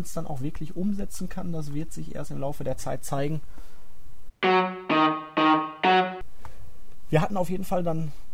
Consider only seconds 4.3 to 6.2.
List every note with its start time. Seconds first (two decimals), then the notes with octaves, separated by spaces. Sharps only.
4.44 F#3
4.91 D#3
5.38 D#3
5.85 F#3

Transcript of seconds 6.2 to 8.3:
Wir hatten auf jeden Fall dann